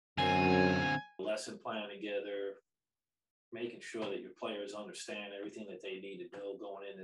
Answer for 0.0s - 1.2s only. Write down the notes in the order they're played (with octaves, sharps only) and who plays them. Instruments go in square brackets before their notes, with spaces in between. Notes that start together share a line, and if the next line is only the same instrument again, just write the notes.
[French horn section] F#2 [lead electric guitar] D3 C4 [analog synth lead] G#5